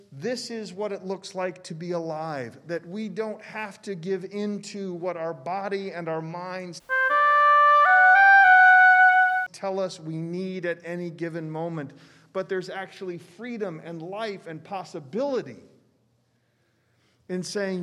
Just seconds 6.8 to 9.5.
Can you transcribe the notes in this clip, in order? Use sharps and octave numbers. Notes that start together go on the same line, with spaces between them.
C5
D5
F#5
G5
F#5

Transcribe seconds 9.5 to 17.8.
tell us we need at any given moment, but there's actually freedom and life and possibility in saying